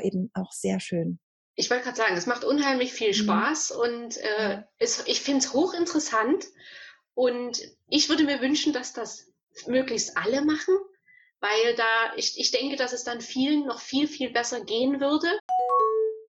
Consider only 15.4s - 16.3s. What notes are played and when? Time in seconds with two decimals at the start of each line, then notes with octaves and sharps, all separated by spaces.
15.49 F#5
15.59 B4
15.69 C#6
15.79 A4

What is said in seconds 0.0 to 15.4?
eben auch sehr schön. Ich wollte gerade sagen, es macht unheimlich viel mhm. Spaß mhm. und äh, es, ich finde es hochinteressant. Und ich würde mir wünschen, dass das möglichst alle machen, weil da, ich, ich denke, dass es dann vielen noch viel, viel besser gehen würde.